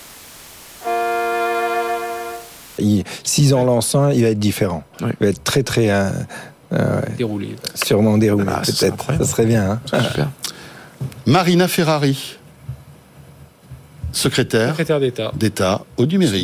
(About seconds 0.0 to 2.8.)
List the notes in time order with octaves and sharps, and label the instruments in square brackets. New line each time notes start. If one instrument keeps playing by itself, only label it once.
[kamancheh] A#3 F4